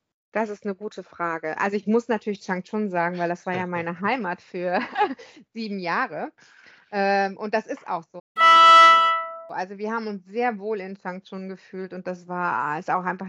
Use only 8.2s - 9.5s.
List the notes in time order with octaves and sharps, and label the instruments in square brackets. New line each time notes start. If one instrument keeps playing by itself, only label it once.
[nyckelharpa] E5 B5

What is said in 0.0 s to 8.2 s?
Das ist eine gute Frage. Also ich muss natürlich Changchun sagen, weil das war ja meine Heimat für sieben Jahre. Ähm, und das ist auch so.